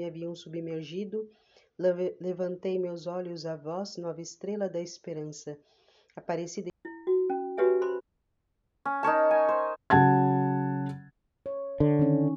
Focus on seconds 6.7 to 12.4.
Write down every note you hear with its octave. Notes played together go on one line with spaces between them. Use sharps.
E4
F#4
C#4
F#4 G4 B4 C#5 E5 G#5
C5 B5 C6
C#4
D#4 A#4 C#5 A5
G#5
C5
C#3 F#3 F#5 A5 G#6
C#5
D3
D#3 C#4